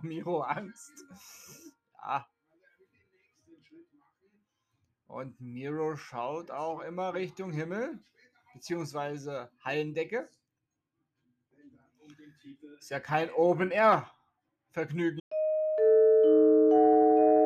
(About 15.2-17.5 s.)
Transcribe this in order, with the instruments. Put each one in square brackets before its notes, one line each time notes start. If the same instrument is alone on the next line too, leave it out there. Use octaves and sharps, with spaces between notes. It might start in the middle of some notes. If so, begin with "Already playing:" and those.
[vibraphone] D#5
A4
D#4
F#5
D#5